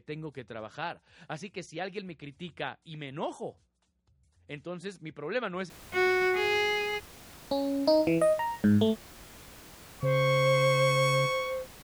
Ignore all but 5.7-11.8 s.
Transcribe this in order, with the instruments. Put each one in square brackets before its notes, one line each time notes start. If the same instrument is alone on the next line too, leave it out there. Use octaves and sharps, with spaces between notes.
[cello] F#4
G#4
[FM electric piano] C#4
D#4
E3
D#5
A#5
G#2
A3
[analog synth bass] C#3 [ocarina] C5 [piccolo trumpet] C#6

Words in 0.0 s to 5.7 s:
tengo que trabajar. Así que si alguien me critica y me enojo, entonces mi problema no es